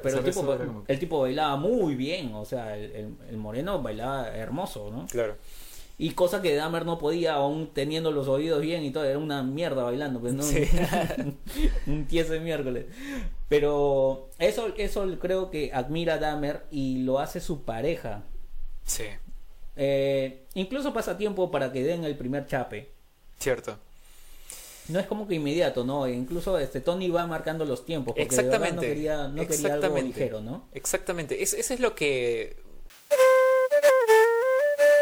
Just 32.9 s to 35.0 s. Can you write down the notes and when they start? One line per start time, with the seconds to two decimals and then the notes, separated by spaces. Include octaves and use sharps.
33.11 D5
33.17 C5
33.71 D5
33.82 D5
33.89 C5
34.01 A#4
34.07 A4
34.24 A#4
34.42 C5
34.60 D5
34.78 D5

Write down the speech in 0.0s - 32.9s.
Pero el tipo, el tipo bailaba muy bien, o sea, el, el- el moreno bailaba hermoso, ¿no? Claro. Y cosa que Dahmer no podía, aún teniendo los oídos bien y todo, era una mierda bailando, pues no Sí. un tieso de miércoles. Pero eso, eso creo que admira a Dahmer y lo hace su pareja. Sí, Eh, incluso pasa tiempo para que den el primer chape. cierto. No es como que inmediato, ¿no? E incluso este Tony va marcando los tiempos. Porque de Exactamente. no quería, no quería algo ligero, ¿no? Exactamente. Es- eso es lo que